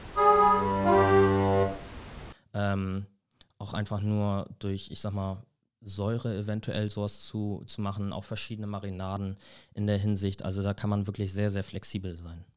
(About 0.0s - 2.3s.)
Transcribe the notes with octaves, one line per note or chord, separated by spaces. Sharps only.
G3 G#4
G2
F4
G2 G4